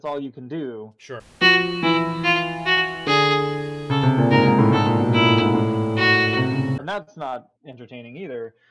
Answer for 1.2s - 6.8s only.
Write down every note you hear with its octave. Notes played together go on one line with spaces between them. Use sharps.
F3 F#4
E3 E4
F4
F#4
D3 G#4
C#3 A4
C3
A#2
G#2 A#4
G#2
A2
G#2 A4
A#2
B2
A#2 E4
A2
G#2
A2
F#4
C3
C#3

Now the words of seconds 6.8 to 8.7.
And that's not entertaining either.